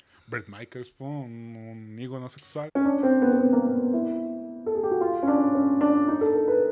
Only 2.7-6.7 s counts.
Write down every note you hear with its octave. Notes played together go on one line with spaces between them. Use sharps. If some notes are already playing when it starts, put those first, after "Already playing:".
C#4
D4
C4
B3
B3
C4
A#3
A#3
B3
E4
A4
G#4
G4
F#4
F4
C#4
D4
C#4
D4
D#4
A4
A#4
B4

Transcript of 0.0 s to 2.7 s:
Brett Michaels, po, un, un ícono sexual.